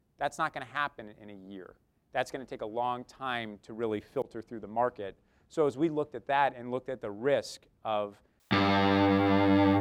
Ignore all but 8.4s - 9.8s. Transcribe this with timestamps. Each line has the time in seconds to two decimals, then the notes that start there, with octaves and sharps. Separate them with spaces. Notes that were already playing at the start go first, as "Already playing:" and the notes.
8.52 G2